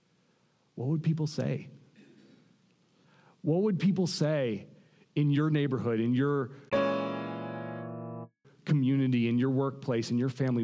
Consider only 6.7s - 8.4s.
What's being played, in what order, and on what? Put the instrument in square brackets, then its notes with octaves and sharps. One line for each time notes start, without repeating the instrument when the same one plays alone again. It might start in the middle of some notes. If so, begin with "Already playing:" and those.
[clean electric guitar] A#2 E3 [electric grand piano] G#3 C#4 [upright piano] C#5